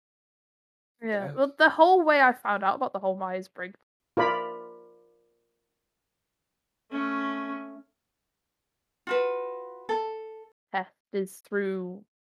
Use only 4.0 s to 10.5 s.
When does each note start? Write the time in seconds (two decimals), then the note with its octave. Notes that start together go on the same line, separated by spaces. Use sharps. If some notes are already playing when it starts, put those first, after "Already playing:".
4.17 F4 A#4 D5 B5
6.91 A3 C#4
9.07 F4 F#4 B4
9.89 A4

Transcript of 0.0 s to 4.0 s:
Yeah. Yeah. Well, the whole way I found out about the whole Myers Briggs